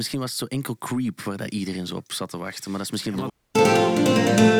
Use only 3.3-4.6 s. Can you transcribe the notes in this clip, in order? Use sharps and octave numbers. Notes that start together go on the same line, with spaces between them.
A2 F3 A4
G4
F4
D4
C4
A#3
G3
A3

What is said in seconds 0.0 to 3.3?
Misschien was het zo enkel Creep waar dat iedereen zo op zat te wachten. Maar dat is misschien maar wel...